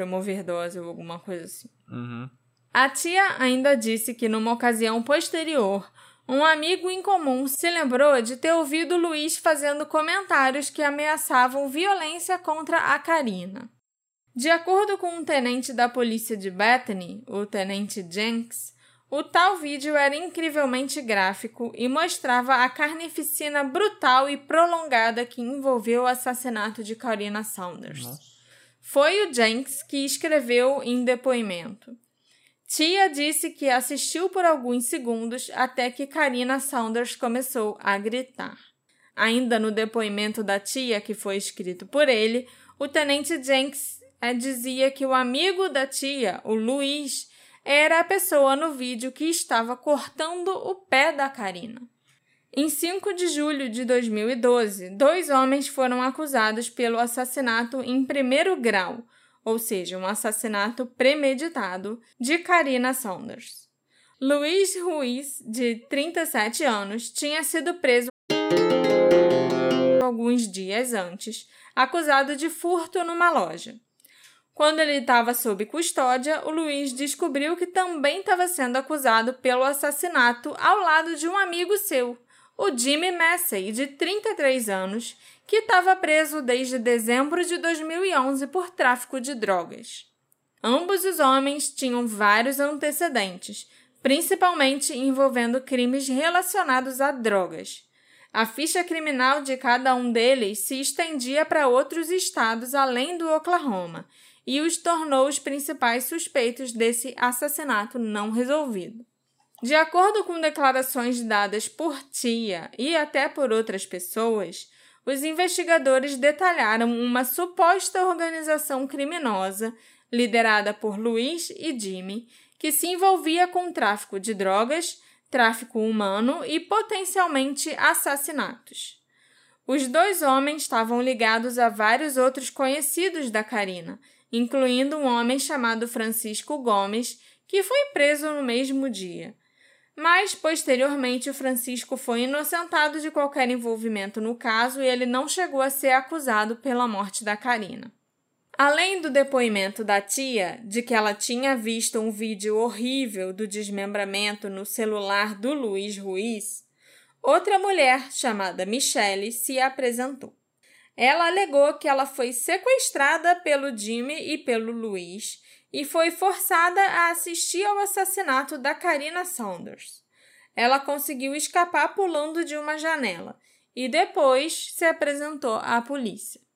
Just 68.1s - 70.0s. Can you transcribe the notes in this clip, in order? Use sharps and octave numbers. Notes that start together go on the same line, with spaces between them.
D#4 G#4
F3
A4
C4
G#4
G#3
F3 F#4
C3
C3
C4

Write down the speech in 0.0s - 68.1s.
uma overdose ou alguma coisa assim. Uhum. A tia ainda disse que numa ocasião posterior, um amigo em comum se lembrou de ter ouvido Luiz fazendo comentários que ameaçavam violência contra a Karina. De acordo com um tenente da polícia de Bethany, o tenente Jenks, O tal vídeo era incrivelmente gráfico e mostrava a carnificina brutal e prolongada que envolveu o assassinato de Karina Saunders. Nossa. Foi o Jenks que escreveu em depoimento. Tia disse que assistiu por alguns segundos até que Karina Saunders começou a gritar. Ainda no depoimento da tia, que foi escrito por ele, o tenente Jenks eh, dizia que o amigo da tia, o Luiz, era a pessoa no vídeo que estava cortando o pé da Karina. Em 5 de julho de 2012, dois homens foram acusados pelo assassinato em primeiro grau, ou seja, um assassinato premeditado, de Karina Saunders. Luiz Ruiz, de 37 anos, tinha sido preso